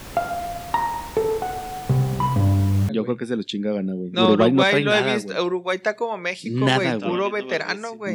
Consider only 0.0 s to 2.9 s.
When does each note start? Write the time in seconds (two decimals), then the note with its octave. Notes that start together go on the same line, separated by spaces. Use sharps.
0.17 F5
0.74 A#5
1.17 A4
1.42 F#5
1.90 C2
2.20 B5
2.36 G2